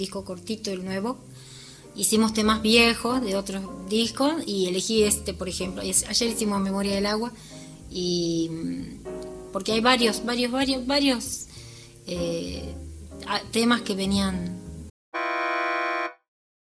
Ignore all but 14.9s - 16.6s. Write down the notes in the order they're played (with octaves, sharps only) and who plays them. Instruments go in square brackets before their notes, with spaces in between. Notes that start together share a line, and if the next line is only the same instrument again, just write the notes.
[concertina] E4 F4 B4 D#5 G5 C#6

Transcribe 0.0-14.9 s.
disco cortito el nuevo, hicimos temas viejos de otros discos y elegí este, por ejemplo. Ayer hicimos Memoria del Agua y mm, porque hay varios, varios, varios, varios eh, temas que venían,